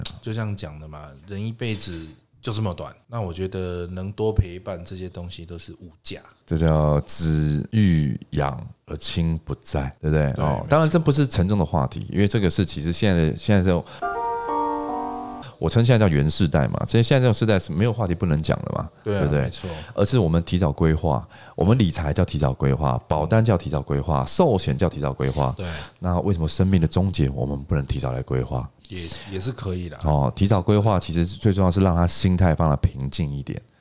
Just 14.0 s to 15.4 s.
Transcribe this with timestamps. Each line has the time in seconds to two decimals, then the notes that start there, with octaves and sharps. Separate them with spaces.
14.02 G4 F5
14.15 A#4
14.48 D4 A#5 C#6
14.88 B3